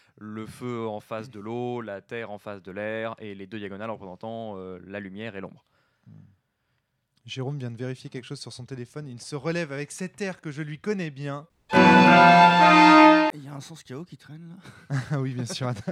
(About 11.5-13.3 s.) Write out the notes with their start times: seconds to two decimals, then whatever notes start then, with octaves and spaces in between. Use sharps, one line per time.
11.73 F#2 B2 E3 B4 A5
12.06 F3 G3 F5
12.60 D#4 F4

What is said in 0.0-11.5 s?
le feu en face de l'eau, la terre en face de l'air et les deux diagonales représentant euh, la lumière et l'ombre. Jérôme vient de vérifier quelque chose sur son téléphone. Il se relève avec cet air que je lui connais bien.